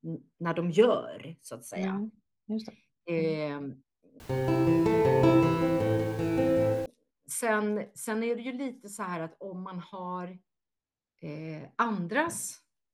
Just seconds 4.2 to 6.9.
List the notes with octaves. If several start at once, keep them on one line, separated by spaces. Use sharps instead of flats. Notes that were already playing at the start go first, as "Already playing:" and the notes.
C3
E4
E3
A3
C3
E4
E3
C4
A2
A2
E3
C4
A2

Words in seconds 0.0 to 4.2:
när de gör, så att säga. Mm, mm. Eh,